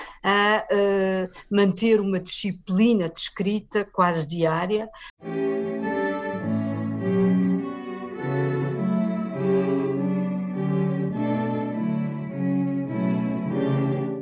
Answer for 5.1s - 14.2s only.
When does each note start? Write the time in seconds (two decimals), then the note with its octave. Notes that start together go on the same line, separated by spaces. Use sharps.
5.21 E3 A3 C#4 G4
5.80 G3 D4 A4
6.39 A2 E3 A3 C#4
6.98 B2 F#3 C#4 G4
7.56 G3 B3 F#4
8.16 C#3 E3 B3 F#4 A4
8.75 F#3 A3 E4
9.34 C#3 F#3 C#4 E4 G4
9.92 F#3 B3 D4
10.52 D3 F#3 C#4 G4
11.10 B2 A3 D4 A4
11.70 D3 F#3 A3 E4
12.28 C#3 F#3 C#4
12.88 B2 F#3 A3 C#4 E4
13.46 C#3 E3 A3 D4 G4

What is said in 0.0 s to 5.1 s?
a uh, manter uma disciplina de escrita quase diária,